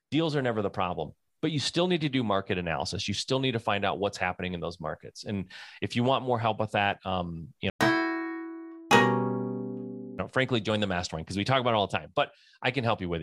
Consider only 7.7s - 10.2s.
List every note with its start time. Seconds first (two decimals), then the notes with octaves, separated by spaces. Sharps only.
7.81 E4 F#4 G5
8.91 B2 G3 C#4 G#4 A#4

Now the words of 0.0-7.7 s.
deals are never the problem, but you still need to do market analysis. You still need to find out what's happening in those markets. And if you want more help with that, um, you